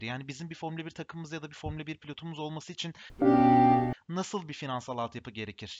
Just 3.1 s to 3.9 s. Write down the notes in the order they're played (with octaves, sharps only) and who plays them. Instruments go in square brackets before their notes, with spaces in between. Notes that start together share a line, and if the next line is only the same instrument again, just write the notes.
[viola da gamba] B2 [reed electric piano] C#4 D4 F5 [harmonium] G4